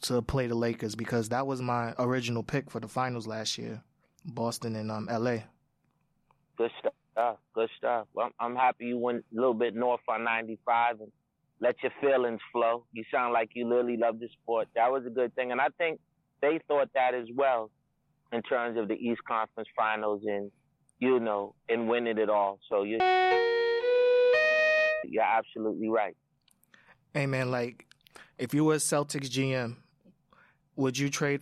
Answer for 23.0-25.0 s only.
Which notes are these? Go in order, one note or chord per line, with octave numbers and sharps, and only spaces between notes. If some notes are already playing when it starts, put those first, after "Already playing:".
Already playing: F#4
A#4
B4
D#5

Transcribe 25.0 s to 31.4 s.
you're absolutely right. Hey man, like if you were Celtics GM, would you trade